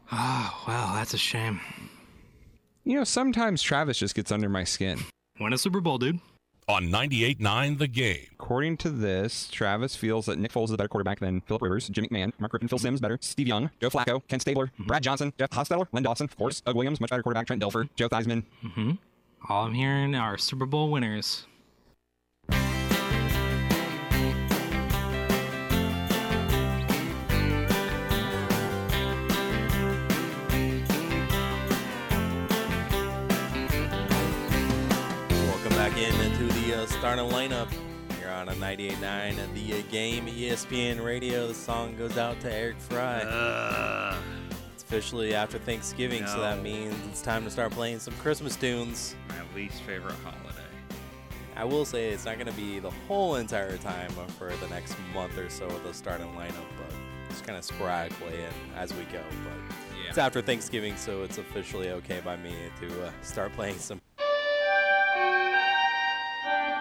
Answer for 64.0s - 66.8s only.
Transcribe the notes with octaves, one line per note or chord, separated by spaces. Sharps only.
D5
G5
F#4
A#5
D4 G5